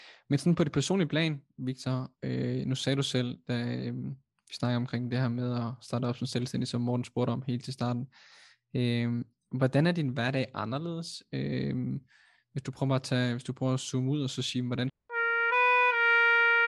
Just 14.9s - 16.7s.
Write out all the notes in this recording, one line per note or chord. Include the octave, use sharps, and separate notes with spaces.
A#4
B4
A#4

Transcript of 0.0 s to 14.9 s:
men sådan på det personlige plan, Victor, øh, nu sagde du selv, da øh, vi snakker omkring det her med at starte op som selvstændig, som Morten spurgte om helt til starten, øh, hvordan er din hverdag anderledes? Øh, hvis du prøver at tage, hvis du prøver at zoome ud og så sige, hvordan